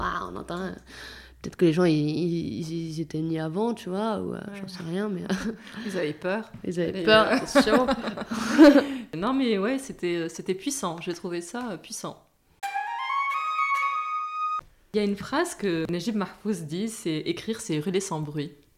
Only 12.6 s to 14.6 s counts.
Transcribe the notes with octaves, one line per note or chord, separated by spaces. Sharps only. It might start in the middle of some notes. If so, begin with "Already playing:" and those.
G5
G#5
A#5
C6
C#6
C#6
D#6
C#6
C#6
D#6